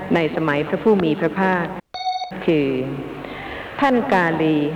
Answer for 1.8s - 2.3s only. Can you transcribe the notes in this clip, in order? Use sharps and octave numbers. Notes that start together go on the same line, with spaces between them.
F#5